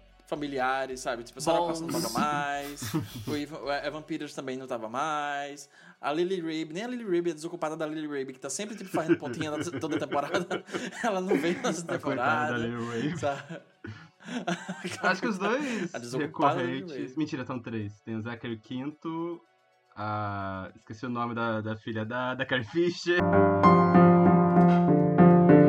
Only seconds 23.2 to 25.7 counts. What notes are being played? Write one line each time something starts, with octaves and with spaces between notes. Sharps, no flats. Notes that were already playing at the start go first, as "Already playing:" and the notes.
Already playing: G2 F3
G2
F3 C6
F3
F3
F3
D3
F3
D3